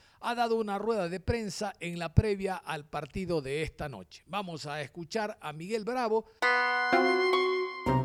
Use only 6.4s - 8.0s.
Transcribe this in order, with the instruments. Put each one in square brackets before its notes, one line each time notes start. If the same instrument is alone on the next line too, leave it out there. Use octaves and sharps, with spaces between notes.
[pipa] B3 [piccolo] C6
[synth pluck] C4 F4 [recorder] F#4
[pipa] C#6
[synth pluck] B1 C3 [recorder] A#5